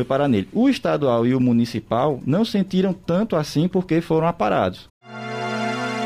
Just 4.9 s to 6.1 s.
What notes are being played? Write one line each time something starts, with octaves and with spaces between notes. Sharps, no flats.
B2 A3 F5